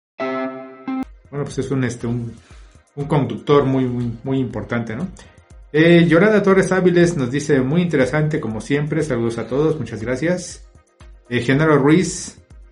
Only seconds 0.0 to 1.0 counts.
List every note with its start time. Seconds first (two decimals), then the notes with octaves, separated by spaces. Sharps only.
0.20 C4 G4 E5
0.88 C4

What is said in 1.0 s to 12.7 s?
Bueno, pues es un, este, un, un conductor muy, muy, muy importante, ¿no? Eh, Yolanda Torres Áviles nos dice, muy interesante como siempre, saludos a todos, muchas gracias. Eh, Genaro Ruiz,